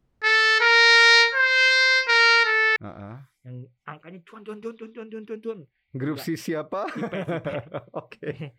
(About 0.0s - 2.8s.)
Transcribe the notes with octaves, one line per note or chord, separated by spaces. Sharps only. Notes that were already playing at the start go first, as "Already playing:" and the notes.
A4
A#4
C5
A#4
A4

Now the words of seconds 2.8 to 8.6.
Uh -uh. Yang angkanya cuan cuan cuan cuan cuan cuan cuan. Grup si siapa? Oke.